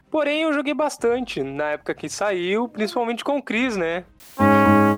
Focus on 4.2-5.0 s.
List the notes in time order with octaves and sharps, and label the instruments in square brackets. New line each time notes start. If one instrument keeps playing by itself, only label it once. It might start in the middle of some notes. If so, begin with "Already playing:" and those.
[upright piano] G#2 [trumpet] C#4
[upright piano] G#2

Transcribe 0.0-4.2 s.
Porém, eu joguei bastante na época que saiu, principalmente com o Chris, né?